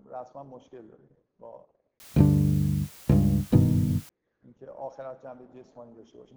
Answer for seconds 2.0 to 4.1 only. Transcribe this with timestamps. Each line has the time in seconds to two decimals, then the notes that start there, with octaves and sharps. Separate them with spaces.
2.16 D2 G2 D3
3.09 C#2 G2
3.52 F#1 G2 B2 D#3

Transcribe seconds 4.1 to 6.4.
اینکه آخرت جنبه جسمانی داشته باشه.